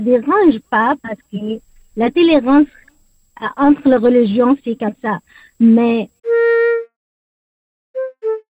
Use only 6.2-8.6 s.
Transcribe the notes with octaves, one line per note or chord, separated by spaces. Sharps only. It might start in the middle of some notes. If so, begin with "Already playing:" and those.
A#4
C5
A4